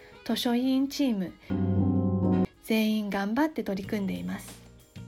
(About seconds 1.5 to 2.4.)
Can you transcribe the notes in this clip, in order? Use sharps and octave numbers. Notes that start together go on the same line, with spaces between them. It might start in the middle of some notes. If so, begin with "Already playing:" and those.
Already playing: G2 F#3 C4
G2 F#3 C4
F#3 C4 D#4